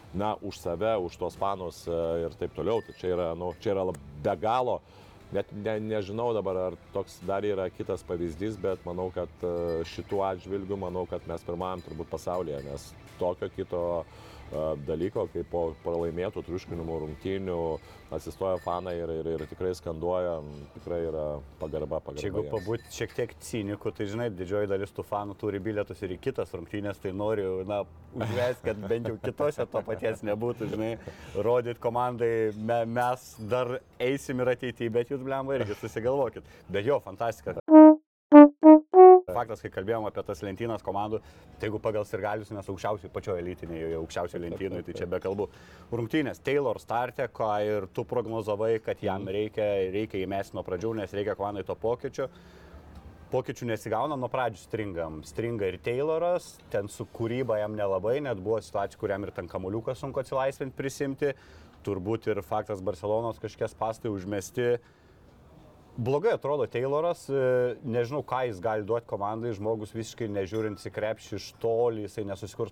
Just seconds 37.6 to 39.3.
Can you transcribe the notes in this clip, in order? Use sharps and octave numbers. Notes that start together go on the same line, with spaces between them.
D#4
D4
D#4
F#4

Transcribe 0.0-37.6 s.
na, už save, už tuos fanus e, ir taip toliau. Tai čia yra, nu, čia yra be galo net ne, nežinau dabar, ar toks dar yra kitas pavyzdys, bet manau, kad e, šituo atžvilgiu, manau, kad mes pirmajam turbūt pasaulyje, nes tokio kito e, dalyko, kaip po pralaimėtų triuškinimų rungtynių atsistoja fanai ir, ir, ir tikrai skanduoja, tikrai yra pagarba, pagarba. Jeigu pabūti šiek tiek ciniku, tai žinai, didžioji dalis tų fanų turi bilietus ir į kitas rungtynės, tai noriu, na, užvesti, kad bent jau kitose to paties nebūtų, žinai, rodyti komandai, me, mes dar eisim ir ateityje, bet jūs blemba irgi susigalvokit. Bet jo, fantastika.